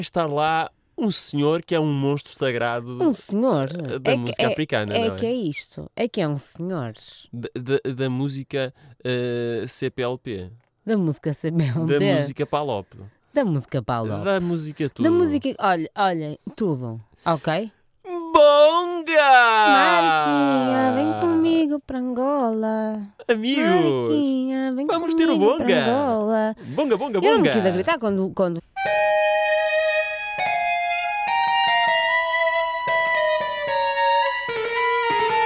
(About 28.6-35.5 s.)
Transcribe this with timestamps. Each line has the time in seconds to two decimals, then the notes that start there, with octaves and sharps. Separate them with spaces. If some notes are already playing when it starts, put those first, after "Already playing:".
28.76 G5
28.86 D#5 G#5
30.39 F#5
30.47 F5
31.27 G5 A#5
31.48 G5
31.68 F5
31.88 E5
32.08 B5
32.89 E5
33.07 E5
33.15 D#5
33.41 D5
33.68 C#5 A#5
33.95 A#5
34.23 B5
34.49 A#4
34.57 A4
34.65 A#4
34.76 B5
35.03 A#5
35.11 G#4
35.20 A4
35.29 A#4 A5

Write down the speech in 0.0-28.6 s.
estar lá um senhor que é um monstro sagrado Um senhor. eh, da é música que, é, africana, é não que é? é isto. É que é um senhor. Da, da- da música eh, CPLP, Da música CBLB. da Da, música Palop, música Paulo. da música tudo. Da música. Olha, olhem, tudo. Ok? Bonga! Mariquinha, vem comigo para Angola. Amigos! Mariquinha, vem vamos ter o bonga. para Angola. Bonga, bonga, Eu não me bonga! quis acreditar quando, quando